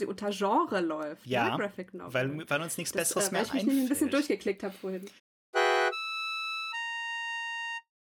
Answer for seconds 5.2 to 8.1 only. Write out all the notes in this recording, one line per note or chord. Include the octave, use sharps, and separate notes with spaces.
F#4 G#4 B4 E5 G5 F#6
E6
A#5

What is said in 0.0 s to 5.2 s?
unter Genre läuft. Ne? Ja, ne? Graphic Novel. Weil, weil uns nichts Besseres das, äh, mehr einfiel. Weil ich mich ein bisschen durchgeklickt habe vorhin.